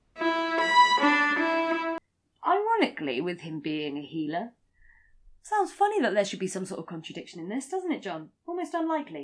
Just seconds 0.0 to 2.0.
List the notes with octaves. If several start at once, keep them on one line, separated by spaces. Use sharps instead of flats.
E4
B5
D4
E4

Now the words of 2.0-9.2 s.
Ironically, with him being a healer, sounds funny that there should be some sort of contradiction in this, doesn't it, John? Almost unlikely.